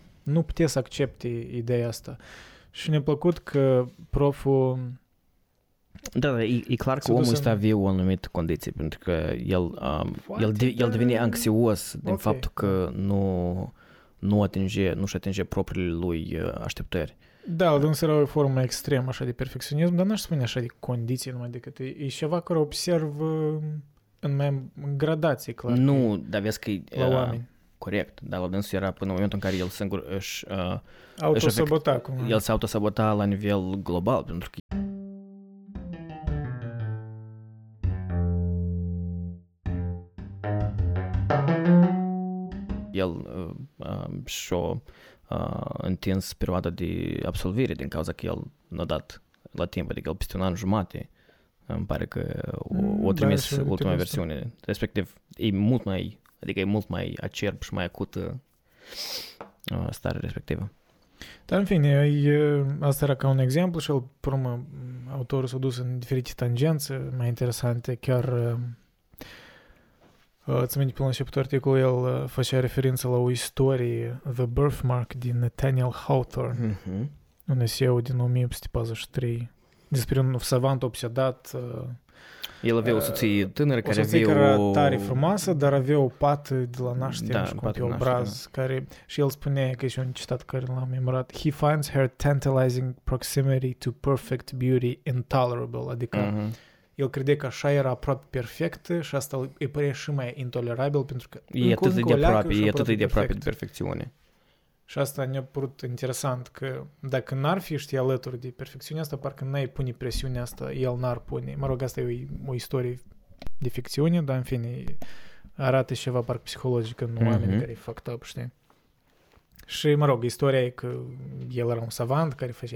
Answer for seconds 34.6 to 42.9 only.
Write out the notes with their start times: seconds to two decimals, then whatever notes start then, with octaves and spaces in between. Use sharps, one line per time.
34.71 G3
35.75 F3
35.93 E3
36.09 D#3
36.27 D3
36.44 B2
36.61 A#2
36.79 A2
37.83 F#2
38.09 F2
39.66 F2
40.18 G2
40.43 G#2
40.60 G2
40.78 F2
40.96 F#2
41.14 G2
41.30 C#3
41.48 E3
41.65 F3
41.83 F#3
42.52 G3
42.69 G#3